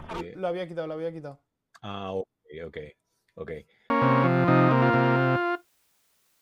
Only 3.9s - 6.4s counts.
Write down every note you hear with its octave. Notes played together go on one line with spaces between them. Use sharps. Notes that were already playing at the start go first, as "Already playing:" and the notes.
Already playing: A#3 C#4
C3
F3
C3 D#4
A#3
F4
C3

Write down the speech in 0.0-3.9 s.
Eh, lo había quitado, lo había quitado. Ah, ok, ok, ok.